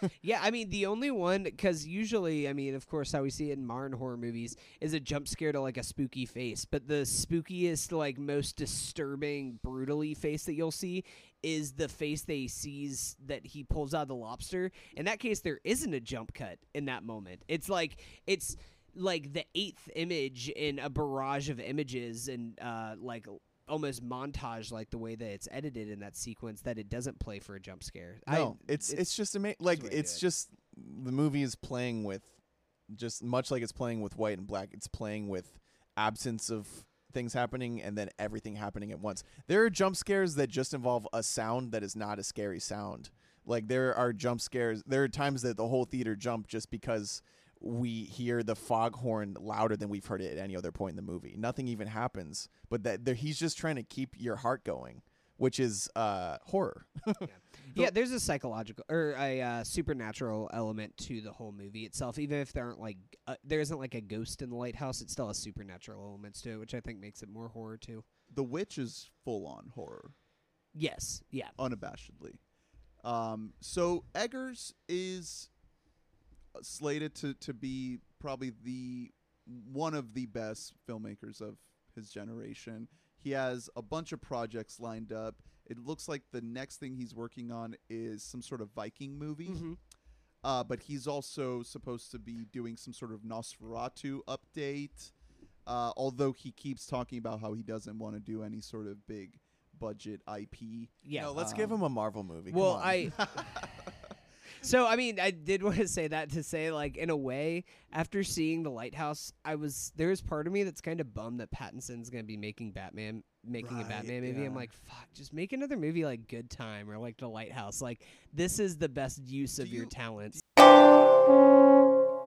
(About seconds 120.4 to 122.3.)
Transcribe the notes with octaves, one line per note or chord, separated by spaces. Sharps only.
C3 E3 D4 G4 C5 C6
C#4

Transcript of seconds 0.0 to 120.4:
Yeah, I mean the only one because usually, I mean, of course, how we see it in modern horror movies is a jump scare to like a spooky face, but the spookiest, like most disturbing, brutally face that you'll see is the face they sees that he pulls out of the lobster. In that case, there isn't a jump cut in that moment. It's like it's like the eighth image in a barrage of images and uh, like almost montage like the way that it's edited in that sequence that it doesn't play for a jump scare. No, I, it's, it's just amazing. Like the way to it's it. just the movie is playing with just much like it's playing with white and black. It's playing with absence of things happening and then everything happening at once. There are jump scares that just involve a sound that is not a scary sound. Like there are jump scares. There are times that the whole theater jumped just because we hear the foghorn louder than we've heard it at any other point in the movie. Nothing even happens, but that there, he's just trying to keep your heart going, which is uh, horror. yeah. yeah, there's a psychological or a uh, supernatural element to the whole movie itself. Even if there aren't like uh, there isn't like a ghost in the lighthouse, it still has supernatural elements to it, which I think makes it more horror too. The Witch is full on horror, Yes, yeah. unabashedly. Um, so Eggers is slated to to be probably the one of the best filmmakers of his generation. He has a bunch of projects lined up. It looks like the next thing he's working on is some sort of Viking movie. Mm-hmm. Uh, but he's also supposed to be doing some sort of Nosferatu update. Uh, although he keeps talking about how he doesn't want to do any sort of big budget IP. Yeah. No, let's Um, give him a Marvel movie. Come Well, on. I. so I mean, I did want to say that to say like in a way, after seeing the lighthouse, I was there's part of me that's kind of bummed that Pattinson's gonna be making Batman, making a Batman movie. I'm like, fuck, just make another movie like Good Time or like The Lighthouse. Like this is the best use of Do your talents.